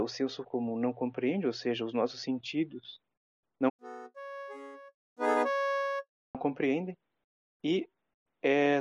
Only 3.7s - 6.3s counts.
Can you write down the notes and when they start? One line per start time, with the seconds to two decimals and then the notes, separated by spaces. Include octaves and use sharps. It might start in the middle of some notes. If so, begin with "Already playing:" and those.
3.82 B3 F#4 A4
4.16 C#5
4.50 G#4
4.55 C#4
5.19 B3 D#4 G#4 B4
5.27 A4
5.36 B4
5.45 C#5